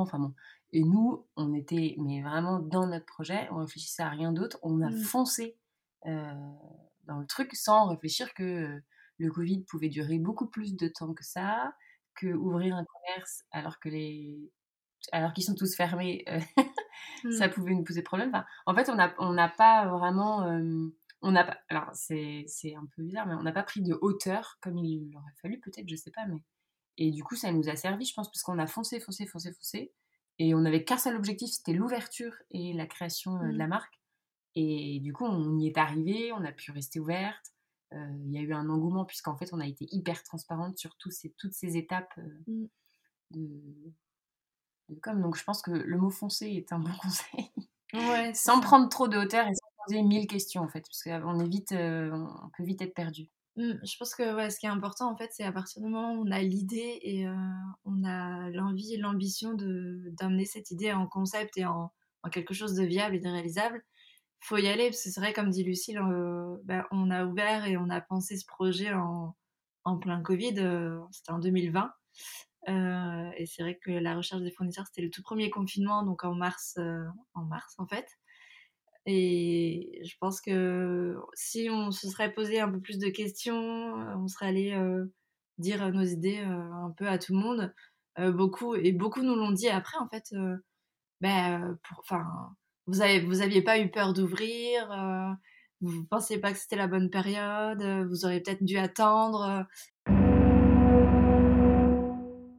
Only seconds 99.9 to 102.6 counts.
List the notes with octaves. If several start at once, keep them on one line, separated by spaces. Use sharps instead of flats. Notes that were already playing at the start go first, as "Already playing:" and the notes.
C#2 F#2 G3 B3